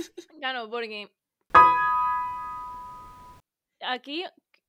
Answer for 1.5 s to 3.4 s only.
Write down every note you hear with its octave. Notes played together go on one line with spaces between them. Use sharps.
B5 D#6 G#6